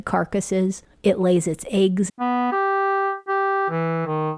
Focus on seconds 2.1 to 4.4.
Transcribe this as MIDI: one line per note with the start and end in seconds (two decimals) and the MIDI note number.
2.20 2.50 59
2.52 3.13 67
3.28 3.69 67
3.70 4.04 52
4.06 4.31 51